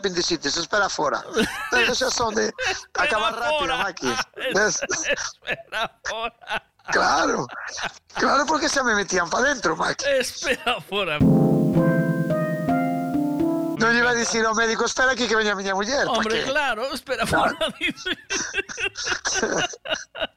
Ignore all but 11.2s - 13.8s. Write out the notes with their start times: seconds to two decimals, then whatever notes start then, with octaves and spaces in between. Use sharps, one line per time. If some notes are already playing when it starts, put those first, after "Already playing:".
11.21 D3 D#3 F3 G#3 A3 C4
11.73 E3 E4 C5
12.30 D#5
12.68 C4 F5
13.14 D4
13.40 E4